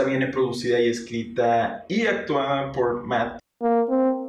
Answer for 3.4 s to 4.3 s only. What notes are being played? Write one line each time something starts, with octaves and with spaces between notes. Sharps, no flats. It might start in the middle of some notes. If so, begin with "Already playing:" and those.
A#3
C4